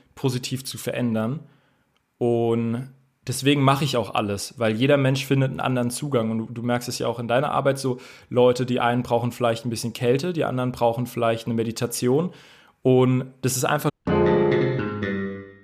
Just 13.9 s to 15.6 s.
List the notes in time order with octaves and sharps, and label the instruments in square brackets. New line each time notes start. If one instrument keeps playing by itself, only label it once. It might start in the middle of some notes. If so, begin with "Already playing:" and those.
[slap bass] F2 [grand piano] D3 F3 G#3
[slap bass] G2
B2
C3
G#2
G2